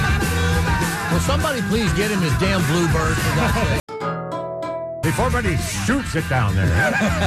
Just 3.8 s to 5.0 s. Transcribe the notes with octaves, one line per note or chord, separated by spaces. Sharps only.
A4
E2 B2 F#3 C#4 G#4
E4
E4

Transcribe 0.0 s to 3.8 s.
Will somebody please get him his damn bluebird? For God's sake?